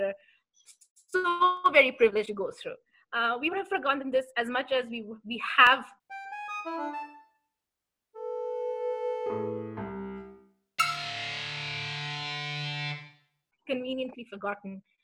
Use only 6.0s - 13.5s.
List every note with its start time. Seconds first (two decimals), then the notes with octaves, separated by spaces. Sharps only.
6.10 G5
6.32 G#5
6.48 D#6
6.66 E4
6.78 D4
6.93 A5
8.15 A4 B4
9.26 A2 G#4
9.77 C2
10.79 D3 F5 E6 F6 C#7